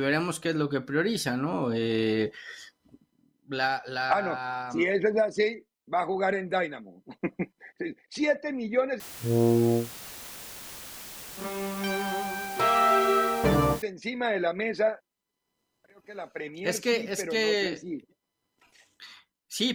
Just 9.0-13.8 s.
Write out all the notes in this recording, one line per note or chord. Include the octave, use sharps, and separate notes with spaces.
A#2
G3
G5
A#3 G4 E5 E6
C2 D3 D5